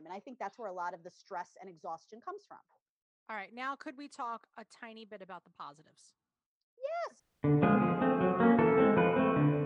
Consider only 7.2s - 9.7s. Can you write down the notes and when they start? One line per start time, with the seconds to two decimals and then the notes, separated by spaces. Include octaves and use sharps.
7.44 D3
7.62 F3 G#3 B3 G#4
7.81 F3
8.01 A3 C4
8.21 F#3
8.40 A#3 C#4
8.59 E3 A4
8.78 G#3 C4
8.97 F3 B4
9.16 A3 C4
9.36 D3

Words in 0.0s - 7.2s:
And I think that's where a lot of the stress and exhaustion comes from. All right. Now, could we talk a tiny bit about the positives Yes.